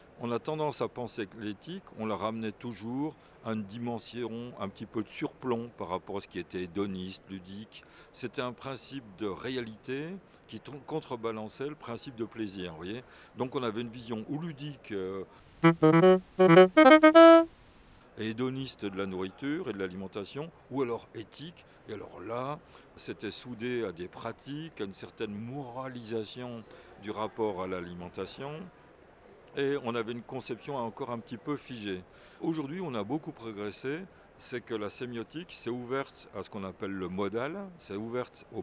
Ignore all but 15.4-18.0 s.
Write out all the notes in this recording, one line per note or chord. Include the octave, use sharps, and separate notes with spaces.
E3
D#3
E3
F#3
F#3
E3
F#3
D#4
C4
D#4
D#4
E4